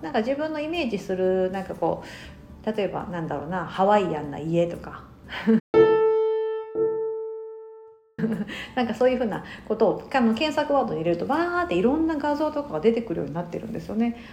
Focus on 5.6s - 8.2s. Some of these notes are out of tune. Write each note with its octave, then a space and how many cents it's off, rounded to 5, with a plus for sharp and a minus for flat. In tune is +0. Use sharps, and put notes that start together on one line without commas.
A4 +0
A4 +10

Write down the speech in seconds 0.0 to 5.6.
なんか自分のイメージするなんかこう例えばなんだろうなハワイアンな家とか。